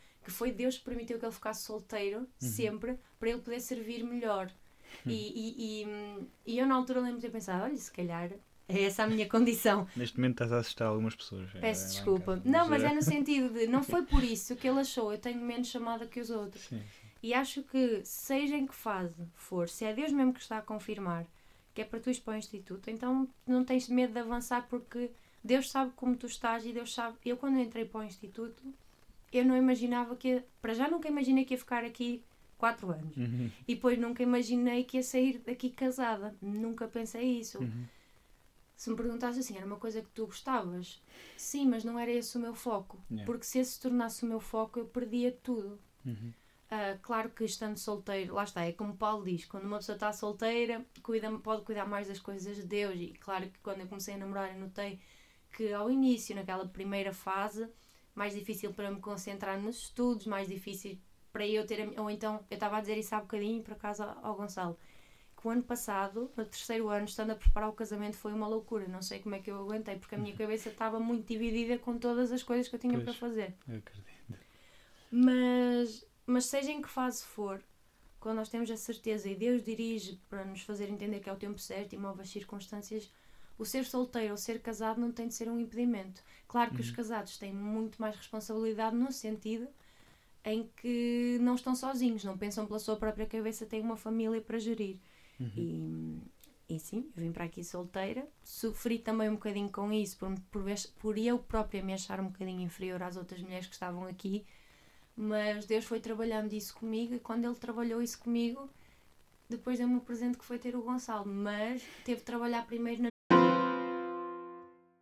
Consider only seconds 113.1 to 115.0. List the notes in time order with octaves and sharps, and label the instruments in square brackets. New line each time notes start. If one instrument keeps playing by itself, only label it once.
[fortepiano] F3 C4 B4